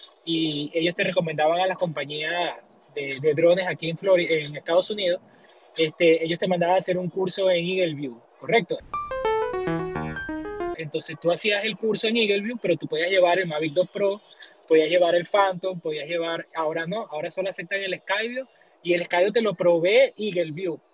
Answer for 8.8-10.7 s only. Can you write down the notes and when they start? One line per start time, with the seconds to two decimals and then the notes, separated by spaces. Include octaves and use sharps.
8.94 D6
9.11 C5
9.25 A4
9.42 B4
9.53 F#4
9.67 E3
9.79 F#4
9.95 D#2
10.16 G6
10.29 D#4
10.45 G#4
10.60 F4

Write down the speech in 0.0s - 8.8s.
y ellos te recomendaban a las compañías de, drones aquí en, Florida, en Estados Unidos, este, ellos te mandaban a hacer un curso en Eagleview, ¿correcto?